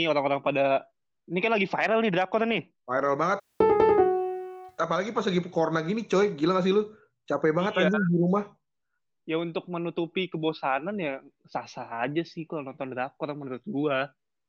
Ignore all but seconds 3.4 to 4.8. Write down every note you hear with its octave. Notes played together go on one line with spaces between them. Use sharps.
A4
G#4
A4
G#4
F#4